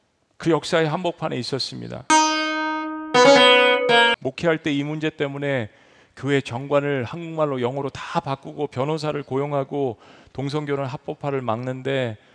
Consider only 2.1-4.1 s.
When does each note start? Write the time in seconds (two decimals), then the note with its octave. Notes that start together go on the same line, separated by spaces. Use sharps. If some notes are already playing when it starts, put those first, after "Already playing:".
Already playing: D#4
3.14 B3
3.25 C#4
3.35 B3
3.89 A#3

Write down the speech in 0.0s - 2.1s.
그 역사의 한복판에 있었습니다.